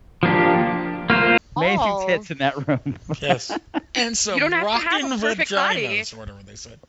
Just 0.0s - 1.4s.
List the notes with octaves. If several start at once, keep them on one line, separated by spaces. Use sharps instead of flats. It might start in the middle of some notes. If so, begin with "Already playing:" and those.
F3 A#3 D4 G4
A#3 F4 C5